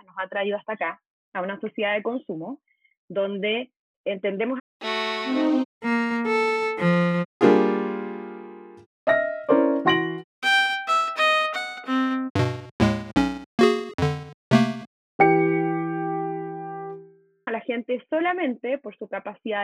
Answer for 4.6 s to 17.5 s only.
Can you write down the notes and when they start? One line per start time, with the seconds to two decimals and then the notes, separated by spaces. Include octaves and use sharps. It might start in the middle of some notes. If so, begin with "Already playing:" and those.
4.82 A3 F#4
5.24 C4 D#4
5.83 A#3
6.26 A4
6.78 F3
7.41 G3 A#3 D4 F4 G#4
9.07 D#5 E5 F6 A#6
9.49 C#4 E4 A#4 C5 D5
9.85 E3 F#4 C6 A#6 D7 F#7
10.43 G5
10.88 E5
11.17 D#5
11.54 F#5
11.86 C4
12.35 G2 B2
12.80 D#2 A2 G#3
13.16 B1 C#4
13.59 A#3 F#4 G#4
13.98 F2 D3
14.51 C3 A3 A#3
15.19 E3 G4 C#7